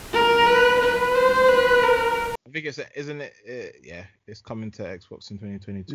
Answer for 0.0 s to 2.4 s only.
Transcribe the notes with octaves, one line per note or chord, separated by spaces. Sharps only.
A#4
B4
B4
C5
B4
A#4